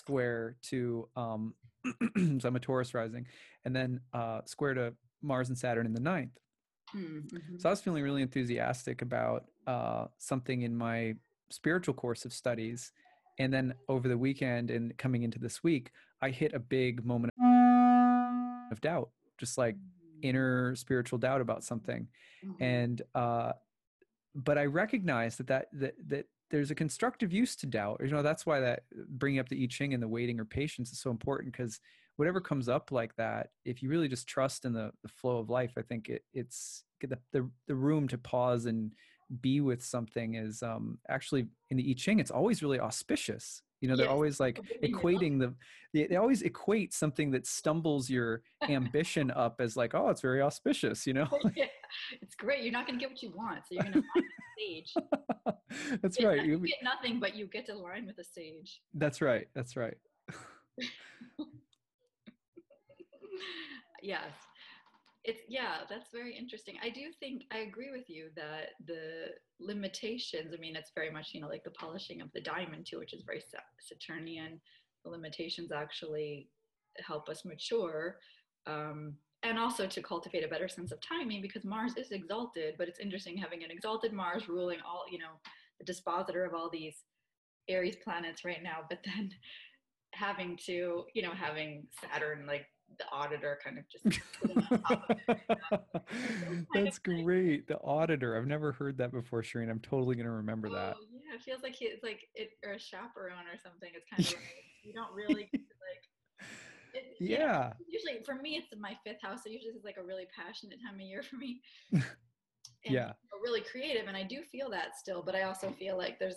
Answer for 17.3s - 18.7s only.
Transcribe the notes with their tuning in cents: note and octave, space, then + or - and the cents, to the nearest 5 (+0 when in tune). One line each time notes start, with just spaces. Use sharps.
B3 -10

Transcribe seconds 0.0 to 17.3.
Square to um so I'm a Taurus rising, and then uh, square to Mars and Saturn in the ninth. Mm-hmm. So I was feeling really enthusiastic about uh, something in my spiritual course of studies. And then over the weekend and coming into this week, I hit a big moment